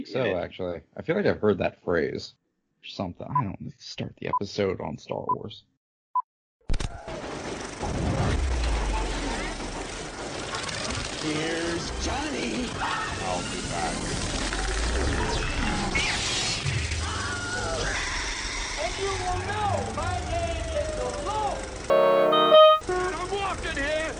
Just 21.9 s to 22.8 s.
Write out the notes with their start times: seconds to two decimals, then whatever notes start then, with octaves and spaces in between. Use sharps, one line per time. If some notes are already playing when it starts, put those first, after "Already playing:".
Already playing: D#3 F#3 A3 D#4 C#5
22.31 D#5
22.52 D#5